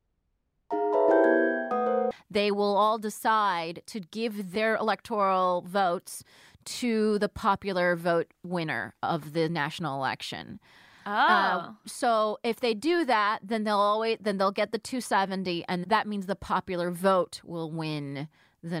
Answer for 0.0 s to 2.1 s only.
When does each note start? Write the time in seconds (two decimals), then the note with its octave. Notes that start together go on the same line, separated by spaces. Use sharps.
0.71 D#4 G#4 F5 A#5
0.93 B4 C#5 E5 A5 B5
1.08 E4 G4 A#4 C5 G5 G6
1.24 B3 E5 G6 G#6
1.71 A3 B4 F#5 D#6
1.86 A#4 C5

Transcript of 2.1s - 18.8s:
they will all decide to give their electoral votes to the popular vote winner of the national election. Oh, Uh, so if they do that, then they'll always then they'll get the 270, and that means the popular vote will win the